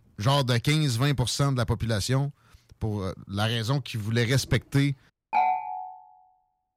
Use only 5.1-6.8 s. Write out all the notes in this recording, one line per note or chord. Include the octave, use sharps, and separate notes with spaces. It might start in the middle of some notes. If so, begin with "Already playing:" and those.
F#5 G#5 A5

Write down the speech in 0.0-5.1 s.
genre de 15-20% de la population pour euh, la raison qu'ils voulaient respecter